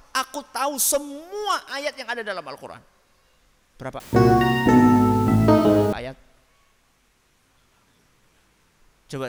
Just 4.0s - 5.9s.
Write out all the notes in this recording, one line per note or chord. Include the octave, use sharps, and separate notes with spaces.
C2 A#2 F#4
A#5
G#1 B2 A4
A1 E5
A3 D#4
G#2 G#3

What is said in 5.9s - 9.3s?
ayat? Coba